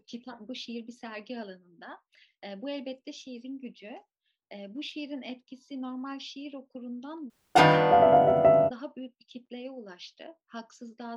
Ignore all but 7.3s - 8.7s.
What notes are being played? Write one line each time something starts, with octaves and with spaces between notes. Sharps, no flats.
D#3 G3 B3 D4 F4 F#5
F5
E5
F5
E5
E5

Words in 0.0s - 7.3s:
kitap, bu şiir bir sergi alanında. E, bu elbette şiirin gücü. E, bu şiirin etkisi normal şiir okurundan